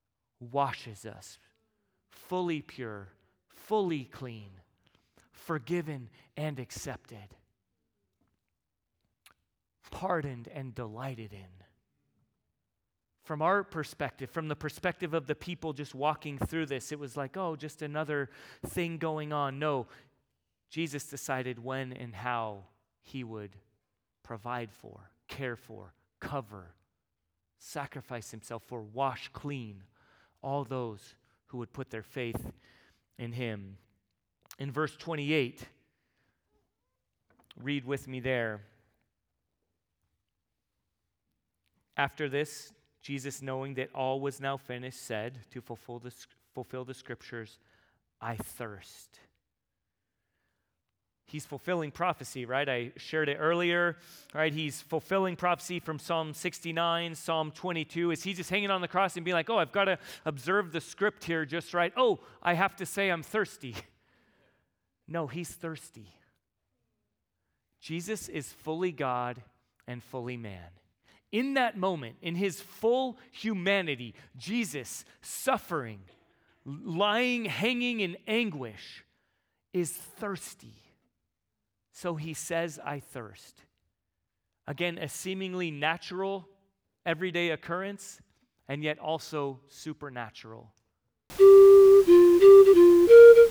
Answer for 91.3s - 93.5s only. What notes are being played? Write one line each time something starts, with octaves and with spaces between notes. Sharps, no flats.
G4
F4
G4
G4
F4
A#4
A#4